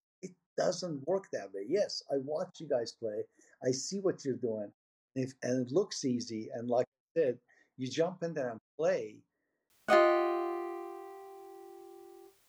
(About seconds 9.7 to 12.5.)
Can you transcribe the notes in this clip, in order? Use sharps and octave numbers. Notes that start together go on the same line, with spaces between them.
F4 G4 D#5 F#5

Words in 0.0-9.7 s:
It doesn't work that way. Yes, I watch you guys play. I see what you're doing, if, and it looks easy. And like I said, you jump in there and play.